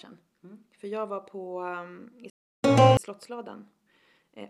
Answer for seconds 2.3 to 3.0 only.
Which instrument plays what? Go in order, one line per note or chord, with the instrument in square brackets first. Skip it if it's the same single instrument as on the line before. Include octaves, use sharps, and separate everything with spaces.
[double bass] A#2 [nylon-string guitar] C#4
[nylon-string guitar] C4